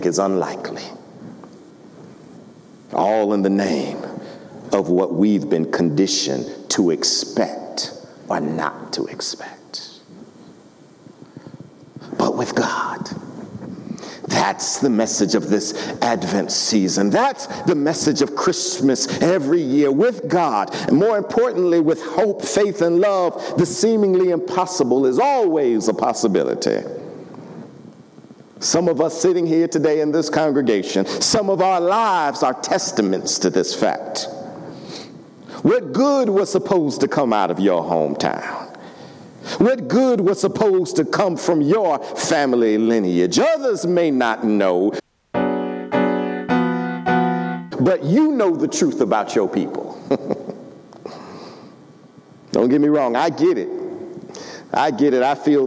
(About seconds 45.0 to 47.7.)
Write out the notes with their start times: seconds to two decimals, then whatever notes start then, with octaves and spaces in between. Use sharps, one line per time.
45.34 F#3 B3 D4 G#4
45.92 F#3 B3 D4 G#4
46.49 F3 B3 F#4
47.06 F3 B3 F#4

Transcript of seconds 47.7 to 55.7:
but you know the truth about your people. Don't get me wrong, I get it. I get it. I feel